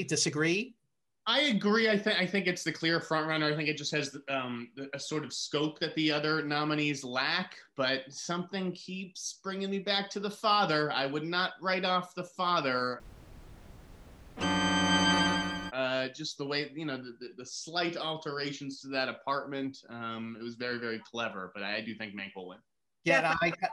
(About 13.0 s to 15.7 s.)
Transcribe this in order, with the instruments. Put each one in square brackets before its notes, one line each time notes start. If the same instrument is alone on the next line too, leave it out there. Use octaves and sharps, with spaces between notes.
[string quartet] F#2 F3 D4 G6